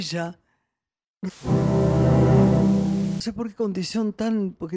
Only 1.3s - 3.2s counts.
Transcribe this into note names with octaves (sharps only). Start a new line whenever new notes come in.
D#2 C3 E3 G3